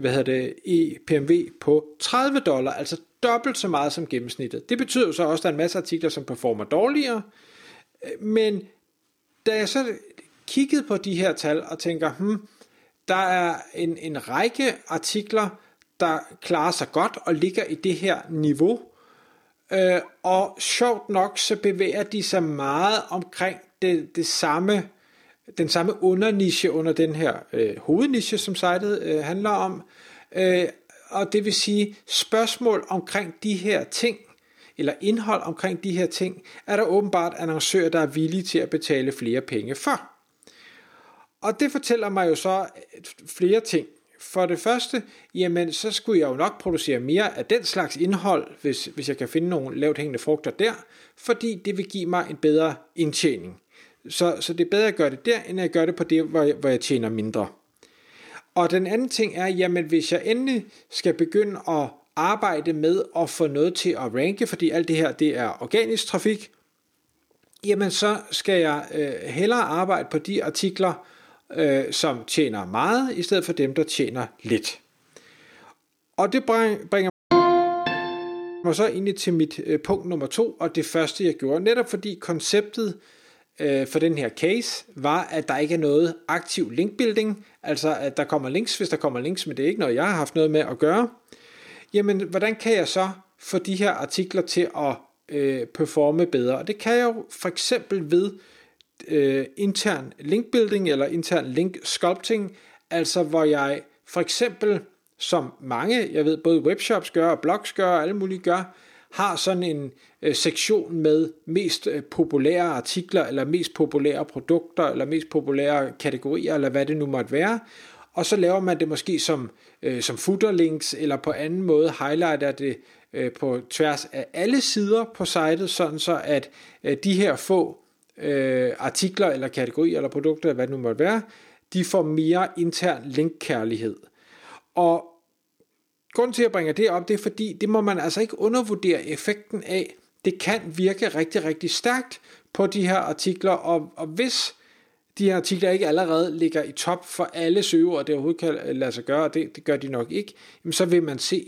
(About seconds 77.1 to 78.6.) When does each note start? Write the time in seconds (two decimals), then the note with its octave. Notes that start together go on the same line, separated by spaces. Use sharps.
77.31 F4
77.86 A5